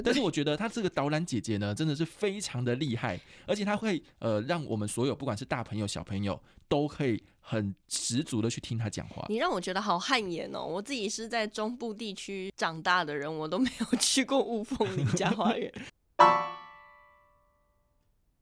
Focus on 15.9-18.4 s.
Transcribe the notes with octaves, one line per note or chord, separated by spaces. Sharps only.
D5 A5 B5 C#6 E6